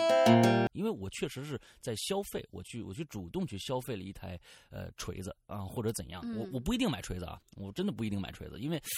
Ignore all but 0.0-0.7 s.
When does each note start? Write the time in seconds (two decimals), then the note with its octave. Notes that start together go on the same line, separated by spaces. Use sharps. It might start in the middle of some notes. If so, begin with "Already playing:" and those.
Already playing: E4
0.09 C4
0.26 A#2
0.43 G3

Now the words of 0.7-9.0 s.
因为我确实是在消费，我去我去主动去消费了一台呃锤子啊，或者怎样，嗯我我不一定买锤子啊，我真的不一定买锤子，因为